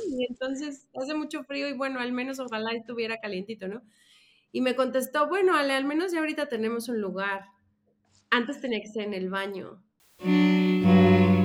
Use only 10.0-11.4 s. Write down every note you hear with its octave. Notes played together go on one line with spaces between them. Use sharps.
F#3 D4
G2 F#3 F4